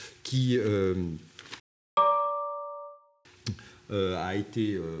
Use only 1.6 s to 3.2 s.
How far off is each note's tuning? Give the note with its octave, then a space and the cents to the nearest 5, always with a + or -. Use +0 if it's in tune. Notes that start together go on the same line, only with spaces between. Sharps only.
D5 -25 A#5 +0 D6 +0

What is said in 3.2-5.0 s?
a été